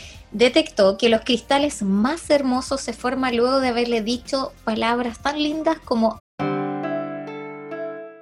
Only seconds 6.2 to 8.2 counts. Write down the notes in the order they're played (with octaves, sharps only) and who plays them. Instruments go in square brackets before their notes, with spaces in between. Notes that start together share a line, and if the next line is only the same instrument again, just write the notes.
[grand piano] D3 G3 [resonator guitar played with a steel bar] C4
[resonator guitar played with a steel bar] E4
A4
E4